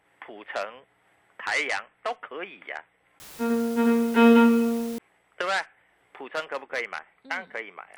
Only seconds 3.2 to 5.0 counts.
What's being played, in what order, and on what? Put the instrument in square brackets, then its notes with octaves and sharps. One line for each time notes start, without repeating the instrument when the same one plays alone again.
[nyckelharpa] A#3
A#3
A#3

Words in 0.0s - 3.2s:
普城、台阳都可以呀，